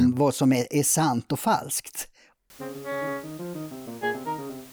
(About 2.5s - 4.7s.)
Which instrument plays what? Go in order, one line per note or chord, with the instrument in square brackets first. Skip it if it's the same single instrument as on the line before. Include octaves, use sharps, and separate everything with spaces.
[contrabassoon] C#3 [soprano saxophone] C4
[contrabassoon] C#3
[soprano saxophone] C#4
[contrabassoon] C#3
D#3
C#3
D#3
F3
D#3
C3
A#2
[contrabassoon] A#2 [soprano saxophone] G#4
[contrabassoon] C3
[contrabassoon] D#3 [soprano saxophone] A#4
[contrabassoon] C#3
C3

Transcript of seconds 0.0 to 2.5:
om vad som är, är sant och falskt